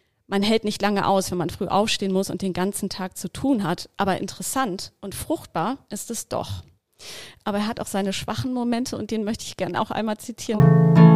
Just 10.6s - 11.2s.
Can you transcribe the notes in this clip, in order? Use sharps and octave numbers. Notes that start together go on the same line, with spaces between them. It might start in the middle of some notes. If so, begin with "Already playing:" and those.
Already playing: C#3 E3 A3 C#4
E3 A3 C#4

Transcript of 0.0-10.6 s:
Man hält nicht lange aus, wenn man früh aufstehen muss und den ganzen Tag zu tun hat, aber interessant und fruchtbar ist es doch. Aber er hat auch seine schwachen Momente und den möchte ich gerne auch einmal zitieren,